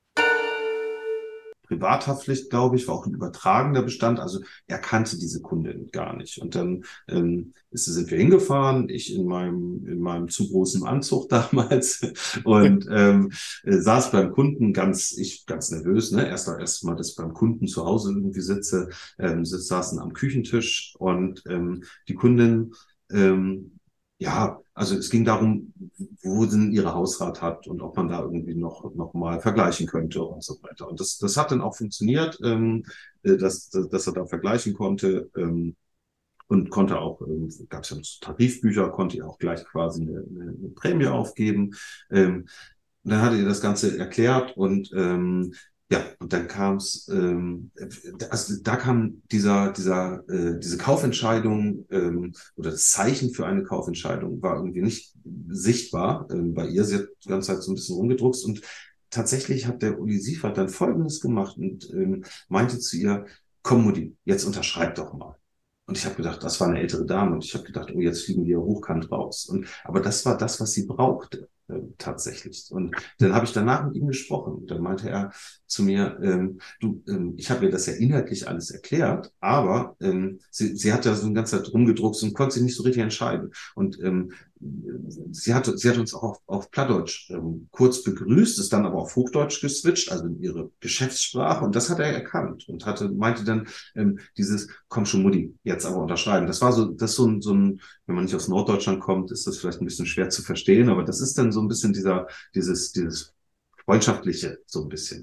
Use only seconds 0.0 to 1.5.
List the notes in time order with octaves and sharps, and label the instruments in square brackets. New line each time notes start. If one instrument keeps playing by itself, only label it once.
[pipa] D4 A#4 F#5 [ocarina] A4 [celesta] F#6 D7 F7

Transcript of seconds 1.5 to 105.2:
Privathaftpflicht, glaube ich, war auch ein übertragender Bestand. Also er kannte diese Kundin gar nicht. Und dann ähm, ist, sind wir hingefahren, ich in meinem, in meinem zu großen Anzug damals und ähm, äh, saß beim Kunden ganz, ich ganz nervös, ne? Erst erst mal, dass ich beim Kunden zu Hause irgendwie sitze, ähm, saßen am Küchentisch und ähm, die Kundin ähm, ja, also es ging darum, wo denn ihre Hausrat hat und ob man da irgendwie noch, noch mal vergleichen könnte und so weiter. Und das, das hat dann auch funktioniert, ähm, äh, dass, dass er da vergleichen konnte. Ähm, und konnte auch, ähm, gab es ja Tarifbücher, konnte ihr auch gleich quasi eine, eine, eine Prämie aufgeben. Ähm, dann hatte ihr das Ganze erklärt und ähm, ja, und dann kam es, ähm, also da kam dieser, dieser, äh, diese Kaufentscheidung ähm, oder das Zeichen für eine Kaufentscheidung war irgendwie nicht sichtbar ähm, bei ihr. Sie hat die ganze Zeit so ein bisschen rumgedruckst und tatsächlich hat der Uli Siefert dann Folgendes gemacht und ähm, meinte zu ihr, komm Mutti, jetzt unterschreib doch mal. Und ich habe gedacht, das war eine ältere Dame und ich habe gedacht, oh, jetzt fliegen wir hochkant raus. Und aber das war das, was sie brauchte. Äh, tatsächlich. Und dann habe ich danach mit ihm gesprochen. Dann meinte er zu mir, ähm, du, ähm, ich habe ihr das ja inhaltlich alles erklärt, aber ähm, sie, sie hat ja so eine ganze Zeit rumgedruckt und konnte sich nicht so richtig entscheiden. Und ähm, sie hat, sie hat uns auch auf, auf Plattdeutsch ähm, kurz begrüßt, ist dann aber auf Hochdeutsch geswitcht, also in ihre Geschäftssprache. Und das hat er erkannt und hatte, meinte dann ähm, dieses, komm schon Mutti, jetzt aber unterschreiben. Das war so, das so ein, so ein, wenn man nicht aus Norddeutschland kommt, ist das vielleicht ein bisschen schwer zu verstehen, aber das ist dann so ein bisschen dieser, dieses, dieses freundschaftliche so ein bisschen.